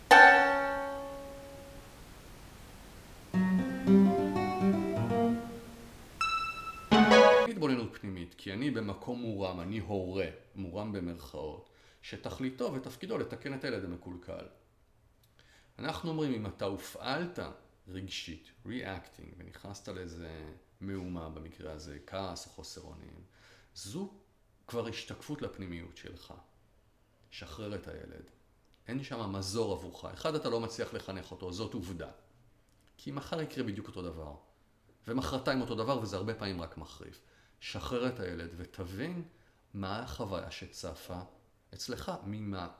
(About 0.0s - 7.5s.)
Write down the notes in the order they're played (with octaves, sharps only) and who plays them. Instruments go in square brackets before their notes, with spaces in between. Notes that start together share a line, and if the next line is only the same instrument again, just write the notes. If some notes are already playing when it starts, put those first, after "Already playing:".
[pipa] C#4 F#5 G5 A5
[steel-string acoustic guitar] F#3
C4
G3
F4
D4
F#4
G3
E4
A#2
A#3
[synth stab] E6
G#3 A3 F#5
B4 C#5 D#5 G#5